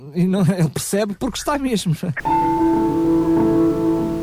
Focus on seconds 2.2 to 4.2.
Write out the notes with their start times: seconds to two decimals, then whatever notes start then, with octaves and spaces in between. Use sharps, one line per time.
2.25 E3 A5
2.41 E3
2.57 E4
2.73 A3
2.88 E3
3.04 E3
3.20 E4
3.37 A3
3.52 E3
3.68 E3
3.84 E4
3.99 A3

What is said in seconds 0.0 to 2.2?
E não, ele percebe porque está mesmo.